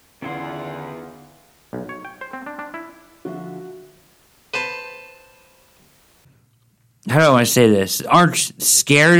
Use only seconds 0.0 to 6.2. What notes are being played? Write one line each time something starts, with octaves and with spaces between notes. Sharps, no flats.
E2 D3 D#3 C#4 E4 F4 F#5 C6
B1
C#5
G5
C5
C4
D4
D4
E4
D3 F3 F#4 E5
B4 C5 A5